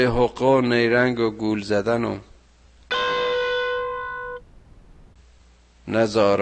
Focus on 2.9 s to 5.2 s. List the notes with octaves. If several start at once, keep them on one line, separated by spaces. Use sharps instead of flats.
B4 C6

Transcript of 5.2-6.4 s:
نظار